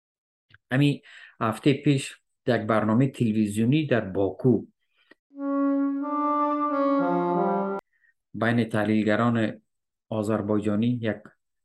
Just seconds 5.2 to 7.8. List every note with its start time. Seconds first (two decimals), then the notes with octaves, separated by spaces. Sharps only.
5.33 C#4
5.99 D4
6.67 C#4
7.00 F3
7.34 G3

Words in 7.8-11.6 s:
بین تحلیلگران آذربایجانی یک